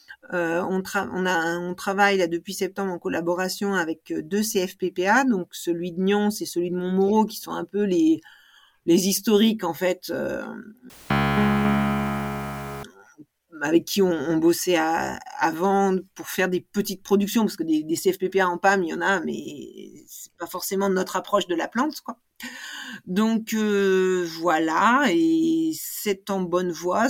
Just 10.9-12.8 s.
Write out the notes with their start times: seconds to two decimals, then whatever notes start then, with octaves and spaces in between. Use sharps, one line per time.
11.10 C#2
11.37 G#3
11.65 C#2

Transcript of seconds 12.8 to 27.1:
avec qui on, on bossait à, avant pour faire des petites productions parce que des, des CFPPA en PAM il y en a mais c'est pas forcément notre approche de la plante quoi. Donc euh, voilà et c'est en bonne voie.